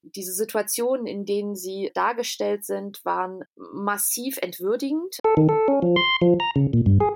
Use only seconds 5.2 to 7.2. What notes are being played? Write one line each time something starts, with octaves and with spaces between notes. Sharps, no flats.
A4
D#3
A4
C#4
F3
C6
F3
A#5
C#3
A#2
G2
G#4